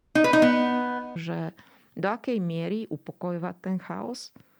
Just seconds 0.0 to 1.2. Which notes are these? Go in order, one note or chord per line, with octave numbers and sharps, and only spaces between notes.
D#4
B4
D#4
B3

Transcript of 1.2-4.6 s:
že do akej miery upokojovať ten chaos,